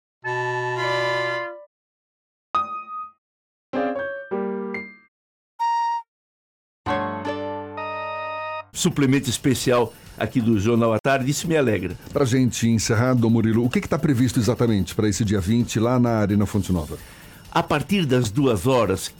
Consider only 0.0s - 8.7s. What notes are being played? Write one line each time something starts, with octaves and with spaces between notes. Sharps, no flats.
B2 A5
F4 D5 B5
D#6
C4 C#4 G#4 C5 D5 F5
C#5 G6
G3 A#3 G4
C7
A#5
G2 F3 A3 C#5 F#5 C6
D4 A4 D5
D#5 A#5 D#6